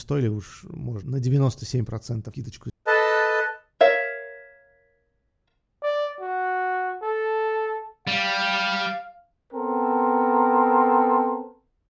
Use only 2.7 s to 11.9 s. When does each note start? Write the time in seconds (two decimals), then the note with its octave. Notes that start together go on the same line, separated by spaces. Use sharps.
2.87 A4 B4 D#5 A5
3.81 A#4 C#5 E5 F5
5.83 D5
6.20 F#4
7.02 A4
8.07 G3 F5
9.53 B3 C4 A4 A#4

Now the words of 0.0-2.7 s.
стоили, уж можно на 97% скидочку